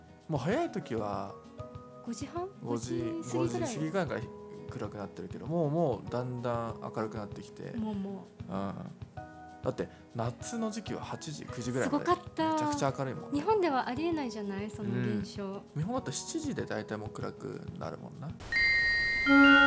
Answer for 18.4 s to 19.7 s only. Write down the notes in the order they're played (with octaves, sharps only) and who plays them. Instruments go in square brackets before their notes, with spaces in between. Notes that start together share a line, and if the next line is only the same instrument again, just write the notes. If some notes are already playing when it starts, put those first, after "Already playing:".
[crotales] A#6 C7
[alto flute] C#4 [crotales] F6
[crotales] F#6 F7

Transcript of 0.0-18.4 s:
もう早い時は 5時半？5時5 5時過ぎぐらい 暗くなってるけどもうもうだんだん明るくなってきて、うん、もう。も だって夏の時期は8時9時ぐらいまで。めちゃくちゃ明るいもん、ね、う日本ではありえないじゃない？その現象、日本だと7時で大体もう暗くなるもんな。